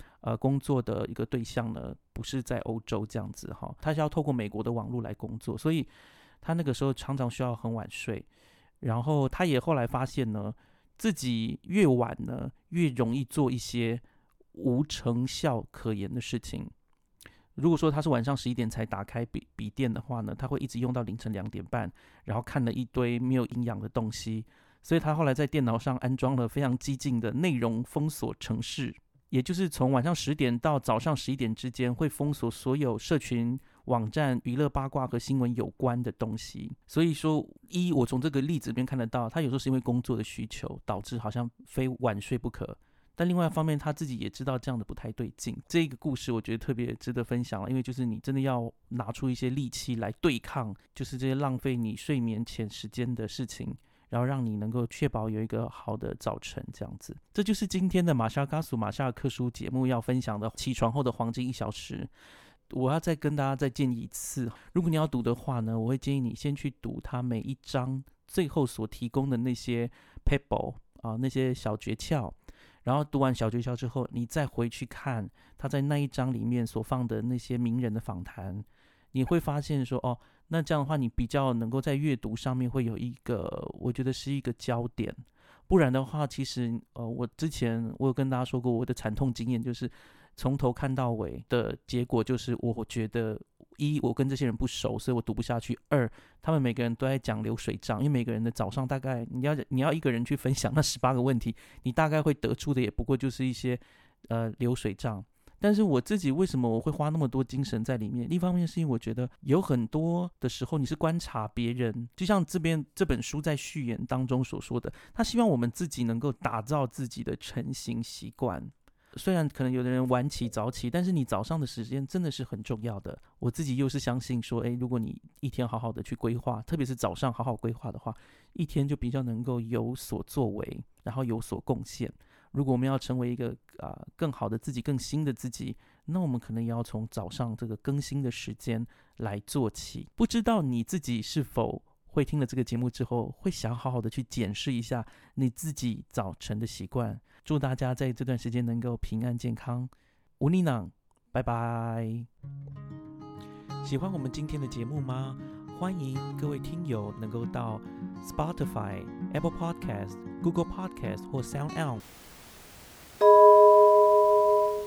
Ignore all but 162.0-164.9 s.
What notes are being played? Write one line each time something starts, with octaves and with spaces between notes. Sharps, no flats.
G#4 D#5 B5